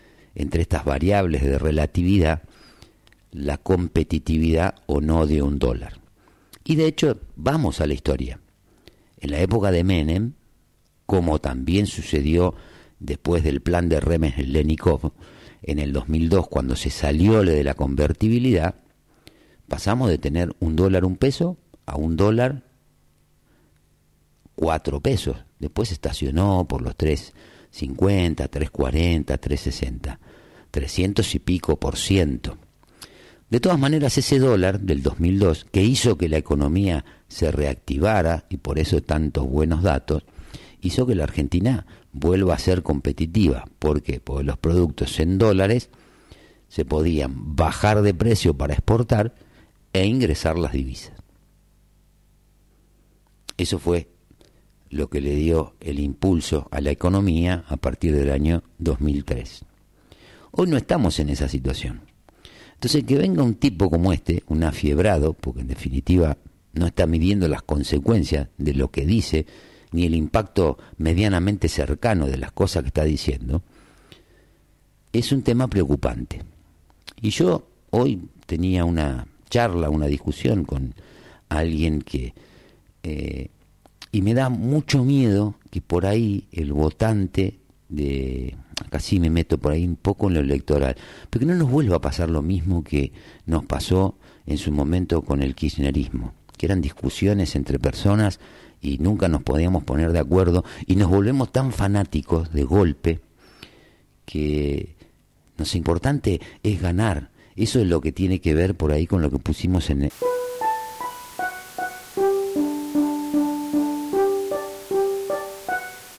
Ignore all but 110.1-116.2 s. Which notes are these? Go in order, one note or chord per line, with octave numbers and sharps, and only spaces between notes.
B4
A5
B5
F#5
F#5
G4
D4
D4
D4
D4
G4
D5
G4
D5
F#5